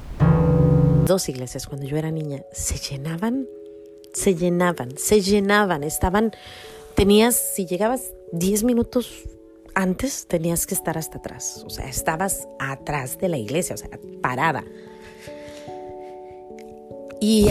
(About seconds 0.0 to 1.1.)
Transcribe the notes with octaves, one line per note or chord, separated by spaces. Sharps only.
F#1 D2 E3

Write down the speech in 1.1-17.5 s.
dos iglesias cuando yo era niña, se llenaban, se llenaban, se llenaban, estaban, tenías, si llegabas 10 minutos antes tenías que estar hasta atrás, o sea, estabas atrás de la iglesia, o sea, parada. Y